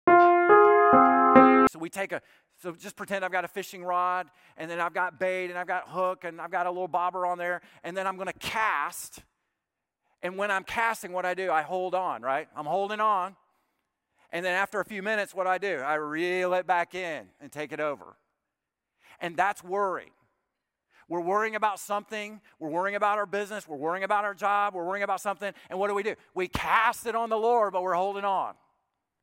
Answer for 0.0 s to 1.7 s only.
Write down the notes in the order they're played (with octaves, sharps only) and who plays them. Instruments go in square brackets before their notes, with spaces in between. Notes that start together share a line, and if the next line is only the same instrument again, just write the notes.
[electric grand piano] F4
G#4
C4
C4